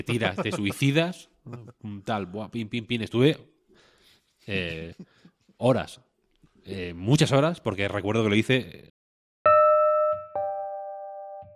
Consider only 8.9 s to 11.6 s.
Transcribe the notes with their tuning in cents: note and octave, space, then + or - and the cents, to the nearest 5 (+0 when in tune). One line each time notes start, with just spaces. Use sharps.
D#5 -35 E6 +0
D5 +20 G5 +5